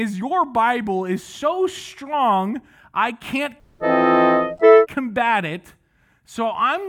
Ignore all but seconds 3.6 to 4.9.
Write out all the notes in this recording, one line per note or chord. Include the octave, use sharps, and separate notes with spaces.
E3 F3 C4 F4 A4 D#5
E4 A4 E5